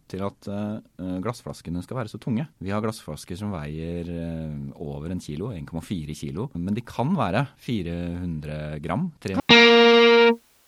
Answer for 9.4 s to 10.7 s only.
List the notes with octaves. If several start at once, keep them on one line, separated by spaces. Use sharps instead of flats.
A#3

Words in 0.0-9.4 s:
til at eh, glassflaskene skal være så tunge. Vi har glassflasker som veier eh, over en kilo, 1,4 kilo. Men de kan være 400 gram. 300